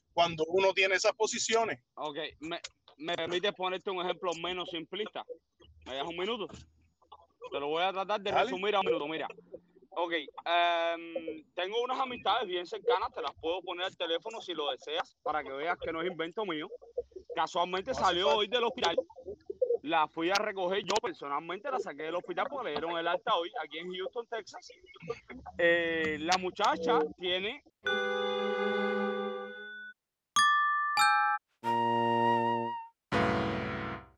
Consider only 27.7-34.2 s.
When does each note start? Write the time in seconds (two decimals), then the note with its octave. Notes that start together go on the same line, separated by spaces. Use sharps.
27.87 G#3 G4 G#4 B4 F#6
30.36 D6 A6
30.97 G#5 E6 G6
31.65 A#2 A#5
33.12 C2 F#2 A2 B4 F5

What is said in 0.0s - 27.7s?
cuando uno tiene esas posiciones. Ok, me, me permite ponerte un ejemplo menos simplista. ¿Me das un minuto? Te lo voy a tratar de Dale. resumir a un minuto. Mira, ok, em, tengo unas amistades bien cercanas, te las puedo poner al teléfono si lo deseas, para que veas que no es invento mío. Casualmente salió hoy del hospital, la fui a recoger yo personalmente, la saqué del hospital porque le dieron el alta hoy, aquí en Houston, Texas. Eh, la muchacha tiene